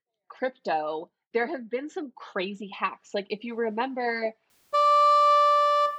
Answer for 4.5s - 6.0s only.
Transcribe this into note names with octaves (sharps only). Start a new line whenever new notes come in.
D5